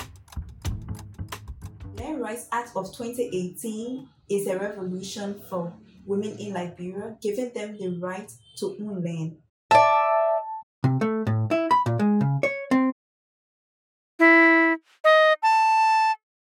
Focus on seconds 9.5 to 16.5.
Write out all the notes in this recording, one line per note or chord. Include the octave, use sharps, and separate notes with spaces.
D5 E5 A5
C3
A3
A2
E4
B5
A#2
G#3
C#3
C#5
C4
E4
D#5
A5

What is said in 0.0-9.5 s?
Land Rights Act of 2018 is a revolution for women in Liberia, giving them the right to own land.